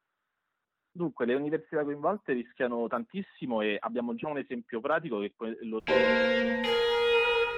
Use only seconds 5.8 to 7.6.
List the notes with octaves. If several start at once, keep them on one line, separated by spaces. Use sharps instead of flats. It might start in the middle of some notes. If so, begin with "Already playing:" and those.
A#3 B4 C5 A5
G#4 A#4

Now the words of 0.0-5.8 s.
Dunque, le università coinvolte rischiano tantissimo e abbiamo già un esempio pratico che è quello